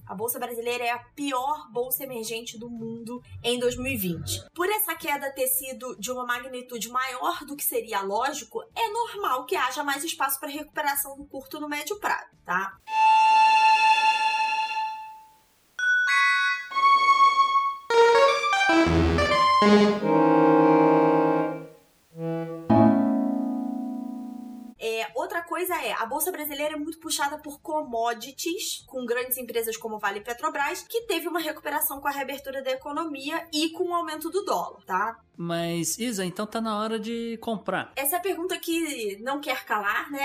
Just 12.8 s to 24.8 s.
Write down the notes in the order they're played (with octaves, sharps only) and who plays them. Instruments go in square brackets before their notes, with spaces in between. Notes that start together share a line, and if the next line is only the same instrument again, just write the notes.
[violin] A5 F6
[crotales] F#6
C#6 G#6 B6 C#7 D#7
[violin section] C#6
[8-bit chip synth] A#4
C#5
D6
G5
E4
E2
D5
C6
G#3
[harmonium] D#3 E3 C#4 D#4 A#4 C5
E3
[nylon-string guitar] A3 B3 C#4 E4 D#5 G#5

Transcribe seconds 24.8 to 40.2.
É, outra coisa é, a bolsa brasileira é muito puxada por commodities, com grandes empresas como Vale e Petrobras, que teve uma recuperação com a reabertura da economia e com o aumento do dólar, tá? Mas, Isa, então tá na hora de comprar. Essa é a pergunta que não quer calar, né?